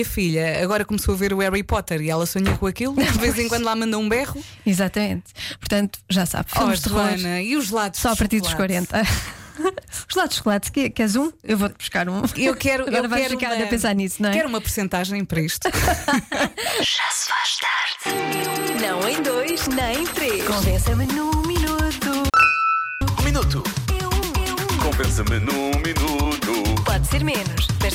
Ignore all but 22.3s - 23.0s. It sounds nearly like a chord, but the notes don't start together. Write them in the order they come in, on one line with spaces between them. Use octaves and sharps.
E6 F#6 E7 D#7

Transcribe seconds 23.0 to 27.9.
Um minuto. Convença-me num minuto. Pode ser menos, mas